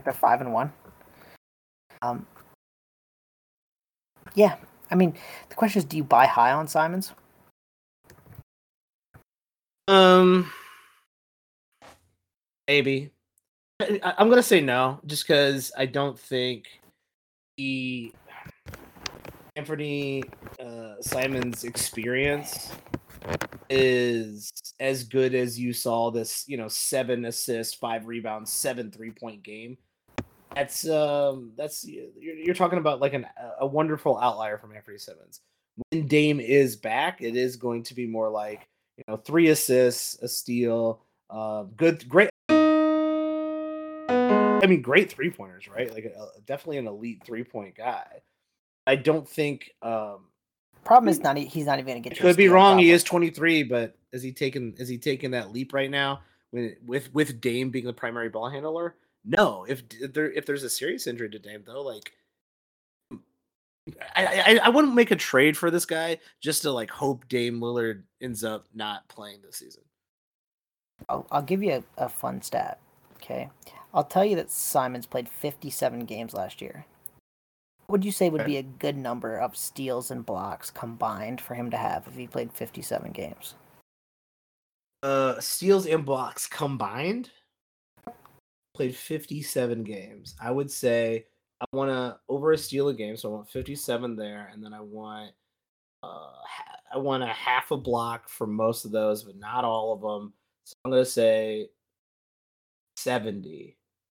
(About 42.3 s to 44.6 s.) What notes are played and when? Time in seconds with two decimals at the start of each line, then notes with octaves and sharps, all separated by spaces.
42.49 D#4
44.09 B3
44.29 G#3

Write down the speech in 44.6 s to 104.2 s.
I mean, great three pointers, right? Like uh, definitely an elite three point guy. I don't think um, Problem is not he's not even gonna get. I could be wrong. He is 23, but is he taking is he taking that leap right now with with with Dame being the primary ball handler? No. If, if there if there's a serious injury to Dame though, like I, I I wouldn't make a trade for this guy just to like hope Dame Lillard ends up not playing this season. I'll, I'll give you a, a fun stat. Okay, I'll tell you that Simons played 57 games last year. What would you say would Okay. be a good number of steals and blocks combined for him to have if he played 57 games? Uh, steals and blocks combined played 57 games. I would say I want to over a steal a game, so I want 57 there, and then I want uh I want a half a block for most of those, but not all of them. So I'm gonna say 70.